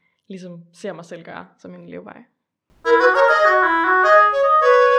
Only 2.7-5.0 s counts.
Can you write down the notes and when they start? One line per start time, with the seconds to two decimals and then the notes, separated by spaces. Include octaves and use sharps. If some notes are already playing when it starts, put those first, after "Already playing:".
2.85 E4 A#4
3.00 F#4 B4
3.14 A#4 C#5
3.29 G#4 D#5
3.45 F#4
3.63 E4
3.84 F#4
4.03 G#4 D#5
4.32 C#5
4.43 D#5
4.61 B4 C#5